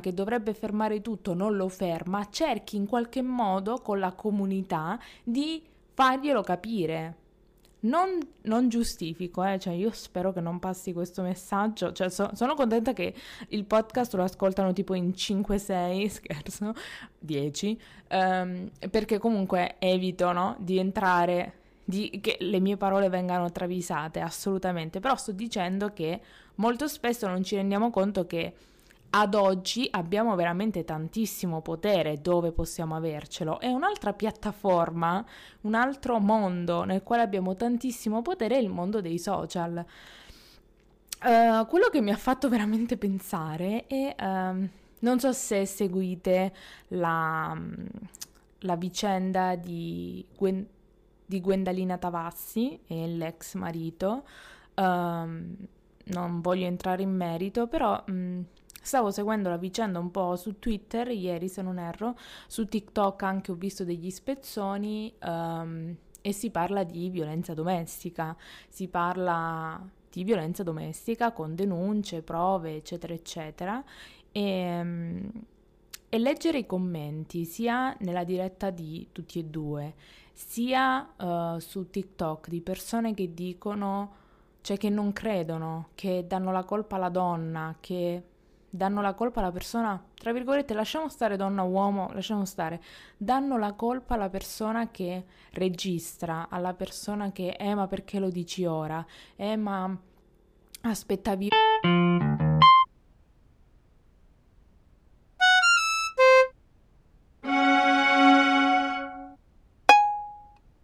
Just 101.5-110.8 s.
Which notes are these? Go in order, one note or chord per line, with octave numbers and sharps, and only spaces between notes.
A4
F3
D2
D#2
C6
F#5
F6
E6
C5
C#4 F#5
G#5